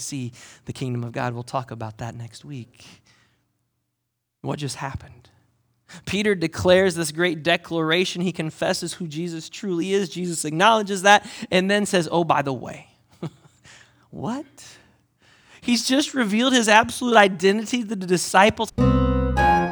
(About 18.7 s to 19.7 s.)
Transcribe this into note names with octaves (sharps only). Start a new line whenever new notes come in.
C2 B3 C4
F2 F3 G#5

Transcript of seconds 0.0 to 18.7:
see the kingdom of God. We'll talk about that next week. What just happened? Peter declares this great declaration. He confesses who Jesus truly is. Jesus acknowledges that and then says, Oh, by the way, what? He's just revealed his absolute identity to the disciples.